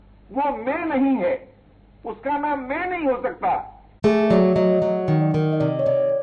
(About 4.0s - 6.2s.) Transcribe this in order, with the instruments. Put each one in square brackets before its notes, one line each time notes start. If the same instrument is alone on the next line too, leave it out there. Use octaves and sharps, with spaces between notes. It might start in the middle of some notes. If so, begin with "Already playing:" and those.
[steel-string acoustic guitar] A3 [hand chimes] G#4
[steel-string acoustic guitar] F#3 [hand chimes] D5
[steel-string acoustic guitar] F#3 [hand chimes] D#5
[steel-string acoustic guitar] F#3
D#3
[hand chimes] D5
[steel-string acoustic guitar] D#3
[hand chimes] D#5
[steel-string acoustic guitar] C3 [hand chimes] D5
[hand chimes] C#5
[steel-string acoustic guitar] C3 [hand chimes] D5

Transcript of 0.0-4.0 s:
वो मैं नहीं है। उसका नाम मैं नहीं हो सकता।